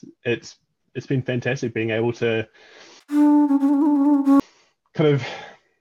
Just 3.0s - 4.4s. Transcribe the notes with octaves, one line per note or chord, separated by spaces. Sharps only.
D4
C#4
C#4
D4
C#4
E4
D4
C#4
D4
C#4
C#4